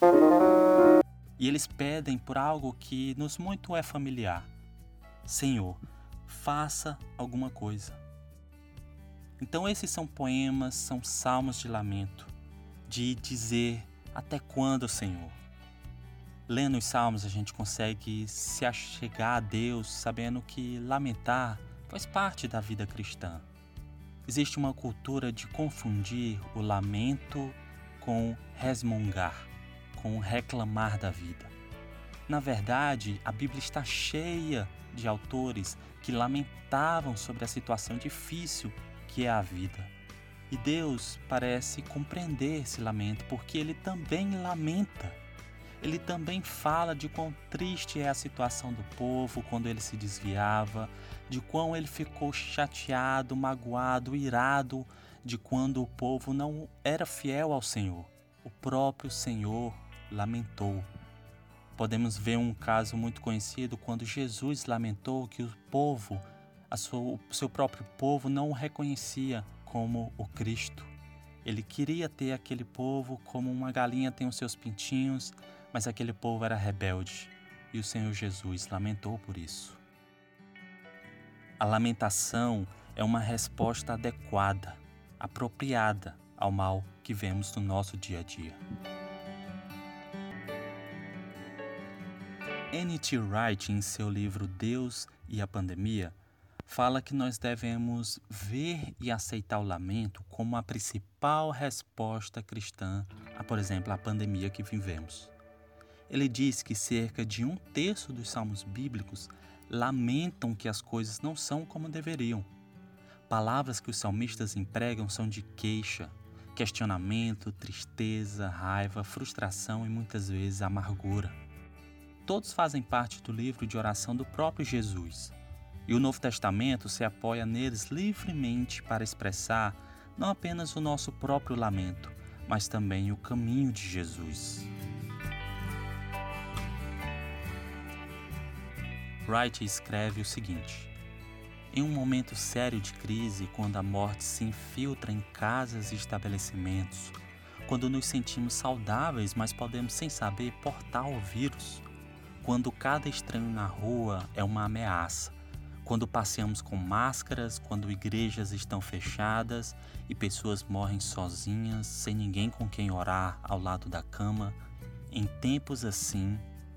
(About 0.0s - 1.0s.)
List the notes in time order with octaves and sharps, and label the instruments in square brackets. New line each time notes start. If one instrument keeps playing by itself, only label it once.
[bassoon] F3 [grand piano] F4
[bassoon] C#3 [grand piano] D#4
[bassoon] D#3 [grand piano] F4
[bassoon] F3
[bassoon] F#3 [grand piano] F#4
[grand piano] F4
D#4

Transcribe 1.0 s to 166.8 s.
E eles pedem por algo que nos muito é familiar: Senhor, faça alguma coisa. Então, esses são poemas, são salmos de lamento, de dizer: Até quando, Senhor? Lendo os salmos, a gente consegue se achegar a Deus sabendo que lamentar faz parte da vida cristã. Existe uma cultura de confundir o lamento com resmungar, com reclamar da vida. Na verdade, a Bíblia está cheia de autores que lamentavam sobre a situação difícil que é a vida. E Deus parece compreender esse lamento, porque ele também lamenta ele também fala de quão triste é a situação do povo quando ele se desviava, de quão ele ficou chateado, magoado, irado de quando o povo não era fiel ao Senhor. O próprio Senhor lamentou. Podemos ver um caso muito conhecido quando Jesus lamentou que o povo, o seu próprio povo, não o reconhecia como o Cristo. Ele queria ter aquele povo como uma galinha tem os seus pintinhos, mas aquele povo era rebelde e o Senhor Jesus lamentou por isso. A lamentação é uma resposta adequada, apropriada ao mal que vemos no nosso dia a dia. N.T. Wright, em seu livro Deus e a Pandemia, fala que nós devemos ver e aceitar o lamento como a principal resposta cristã a, por exemplo, a pandemia que vivemos. Ele diz que cerca de um terço dos salmos bíblicos lamentam que as coisas não são como deveriam. Palavras que os salmistas empregam são de queixa, questionamento, tristeza, raiva, frustração e muitas vezes amargura. Todos fazem parte do livro de oração do próprio Jesus. E o Novo Testamento se apoia neles livremente para expressar não apenas o nosso próprio lamento, mas também o caminho de Jesus. Wright escreve o seguinte: Em um momento sério de crise, quando a morte se infiltra em casas e estabelecimentos, quando nos sentimos saudáveis, mas podemos sem saber portar o vírus, quando cada estranho na rua é uma ameaça, quando passeamos com máscaras, quando igrejas estão fechadas e pessoas morrem sozinhas, sem ninguém com quem orar ao lado da cama, em tempos assim,